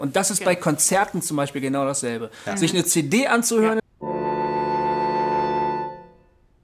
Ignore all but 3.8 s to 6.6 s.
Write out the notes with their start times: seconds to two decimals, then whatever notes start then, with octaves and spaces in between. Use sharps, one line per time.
4.02 D2 F3 B4 A5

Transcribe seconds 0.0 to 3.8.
Und das ist bei Konzerten zum Beispiel genau dasselbe. Sich eine CD anzuhören, Ja.